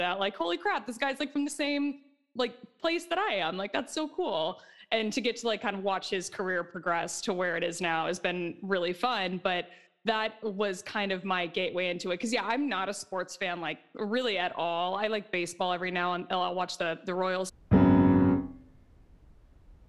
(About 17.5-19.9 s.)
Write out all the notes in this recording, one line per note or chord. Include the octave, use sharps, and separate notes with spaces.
G#1 F#2 C#3 F#3 B3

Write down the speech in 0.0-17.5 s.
out, like, holy crap, this guy's like from the same like place that I am. Like that's so cool. And to get to like kind of watch his career progress to where it is now has been really fun. But that was kind of my gateway into it. Cause yeah, I'm not a sports fan, like really at all. I like baseball every now and oh, I'll watch the, the Royals